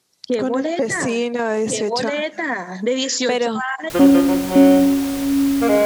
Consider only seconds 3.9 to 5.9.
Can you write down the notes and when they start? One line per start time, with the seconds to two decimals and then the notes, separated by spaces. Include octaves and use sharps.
3.94 F3
3.99 F#3 C#4
4.14 F3
4.28 F#3
4.42 F#3
4.56 C#4
5.61 A#3
5.69 G#3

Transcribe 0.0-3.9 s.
Qué con boleta. El vecino de 18. Qué boleta. De 18 pero, años.